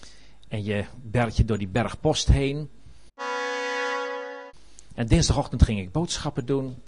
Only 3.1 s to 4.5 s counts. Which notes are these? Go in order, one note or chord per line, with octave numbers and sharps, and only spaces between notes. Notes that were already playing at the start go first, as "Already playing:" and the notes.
B3 C#4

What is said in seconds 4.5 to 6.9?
En dinsdagochtend ging ik boodschappen doen.